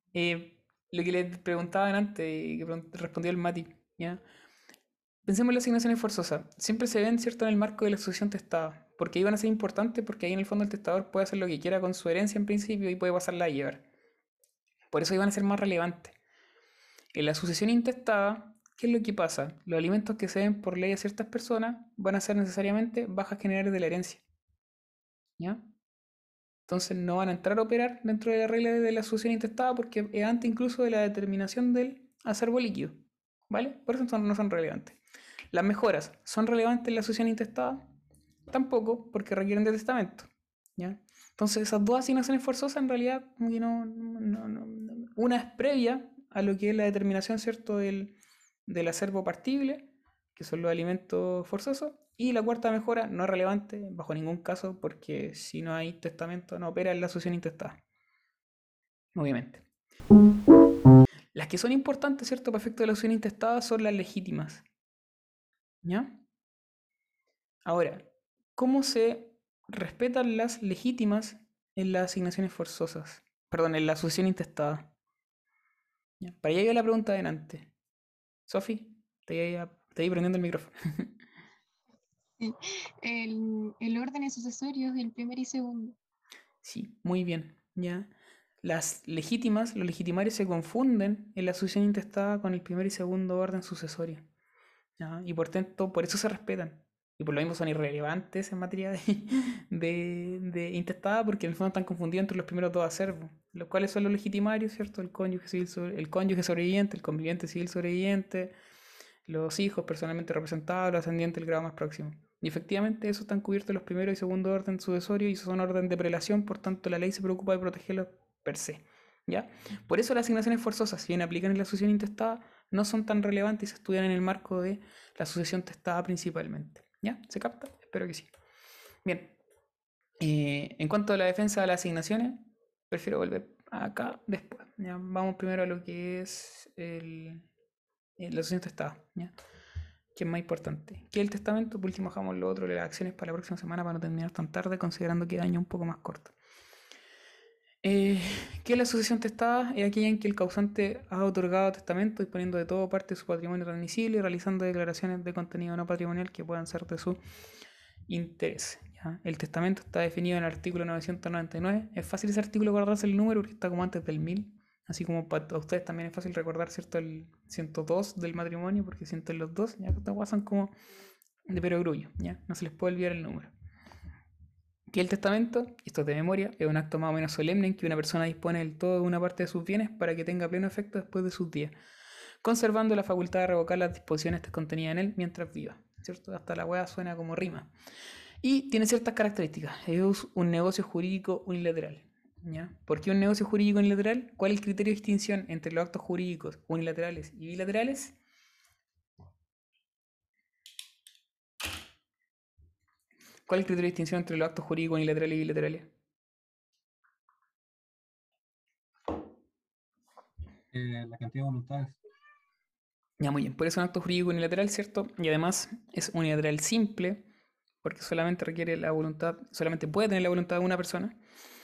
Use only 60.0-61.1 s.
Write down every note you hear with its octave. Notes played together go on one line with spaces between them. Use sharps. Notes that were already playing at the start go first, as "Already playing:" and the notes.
G#3
C#4 E4 A#4
C3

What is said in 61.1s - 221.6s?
Las que son importantes, ¿cierto? Para efecto de la sucesión intestada son las legítimas. ¿Ya? Ahora, ¿cómo se respetan las legítimas en las asignaciones forzosas? Perdón, en la sucesión intestada. Para allá iba la pregunta de antes. Sofi, te te prendiendo el micrófono. El, el orden es sucesorio del primer y segundo. Sí, muy bien. Ya. Las legítimas, los legitimarios se confunden en la sucesión intestada con el primer y segundo orden sucesorio. ¿ya? Y por tanto, por eso se respetan. y por lo mismo son irrelevantes en materia de, de, de intestada porque en el fondo están confundidos entre los primeros dos acervos, los cuales son los legitimarios, ¿cierto? El cónyuge, civil sobre- el cónyuge sobreviviente, el conviviente civil sobreviviente, los hijos personalmente representados, los ascendientes del grado más próximo. Y efectivamente eso están cubiertos los primeros y segundo orden sucesorios y son orden de prelación, por tanto la ley se preocupa de protegerlos per se. ¿Ya? Por eso las asignaciones forzosas, si bien aplican en la sucesión intestada, no son tan relevantes y se estudian en el marco de la sucesión testada principalmente. ¿Ya? ¿Se capta? Espero que sí. Bien. Eh, en cuanto a la defensa de las asignaciones, prefiero volver acá después. ¿ya? Vamos primero a lo que es el, eh, la sucesión testada. ¿ya? Que es más importante. Que el testamento, por último, dejamos lo otro las acciones para la próxima semana para no terminar tan tarde, considerando que el año un poco más corto. Eh, ¿Qué es la sucesión testada? Es aquella en que el causante ha otorgado testamento disponiendo de todo parte de su patrimonio transmisible y realizando declaraciones de contenido no patrimonial que puedan ser de su interés. El testamento está definido en el artículo 999. Es fácil ese artículo guardarse el número porque está como antes del 1000. Así como para ustedes también es fácil recordar, ¿cierto? El 102 del matrimonio porque sienten los dos. Ya guas son como de perogrullo, ¿ya? No se les puede olvidar el número. Que el testamento, esto es de memoria, es un acto más o menos solemne en que una persona dispone del todo de una parte de sus bienes para que tenga pleno efecto después de sus días, conservando la facultad de revocar las disposiciones contenidas en él mientras viva, ¿cierto? Hasta la hueá suena como rima. Y tiene ciertas características. Es un negocio jurídico unilateral. ¿Ya? ¿Por qué un negocio jurídico unilateral? ¿Cuál es el criterio de distinción entre los actos jurídicos unilaterales y bilaterales? ¿Cuál es el criterio de distinción entre los actos jurídicos unilaterales y bilaterales? Eh, la cantidad de voluntades. Ya, muy bien. Por eso es un acto jurídico unilateral, ¿cierto? Y además es unilateral simple, porque solamente requiere la voluntad, solamente puede tener la voluntad de una persona.